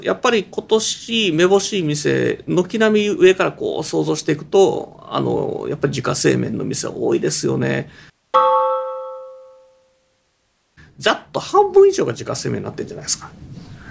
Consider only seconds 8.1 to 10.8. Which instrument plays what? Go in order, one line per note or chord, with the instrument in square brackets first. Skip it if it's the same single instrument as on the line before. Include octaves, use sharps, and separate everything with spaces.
[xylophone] C5 A5 C#6 D#6 E6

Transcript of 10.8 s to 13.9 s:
ざっと半分以上が自家製麺になってるんじゃないですか。